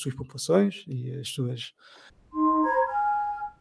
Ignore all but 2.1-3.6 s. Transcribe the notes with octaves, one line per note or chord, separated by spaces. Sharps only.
D#4 C6
C5 A#5 B5 G#6
G#5 F6